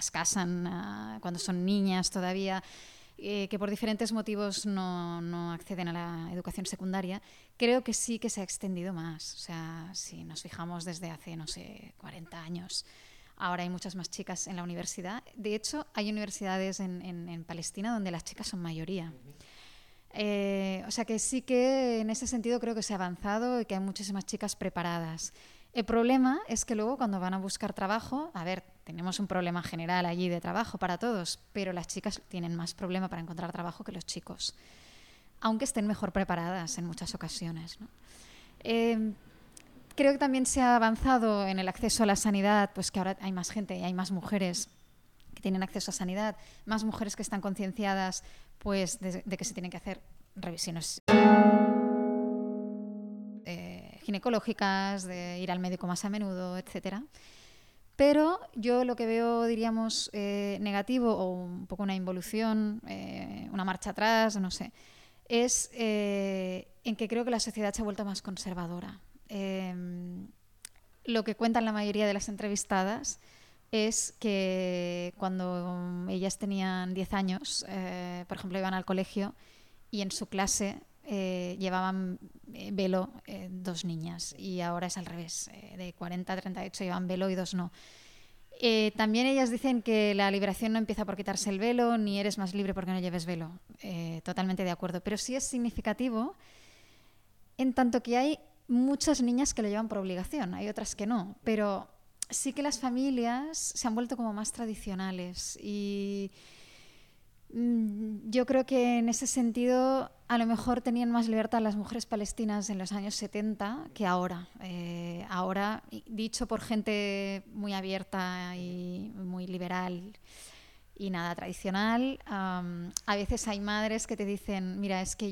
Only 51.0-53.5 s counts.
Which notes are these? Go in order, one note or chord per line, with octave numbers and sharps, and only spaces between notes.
G#3 A3 B3